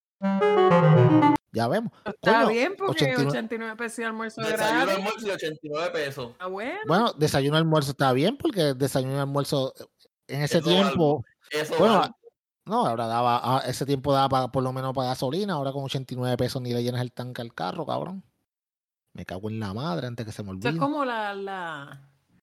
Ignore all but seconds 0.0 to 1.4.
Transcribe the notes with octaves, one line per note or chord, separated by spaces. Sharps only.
G3
G#4
F#4
F3
D#3
B2
D#4
D4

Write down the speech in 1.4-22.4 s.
ya vemos. Está Coño, bien porque 89 89 pesos y almuerzo Desayuno, gratis. almuerzo y 89 pesos. Está bueno. Bueno, desayuno almuerzo está bien porque desayuno almuerzo en ese Eso tiempo, Eso Bueno, vale. no, ahora daba, ah, ese tiempo daba para, por lo menos para gasolina, ahora con 89 pesos ni le llenas el tanque al carro, cabrón. Me cago en la madre antes que se me olvide. es como la, la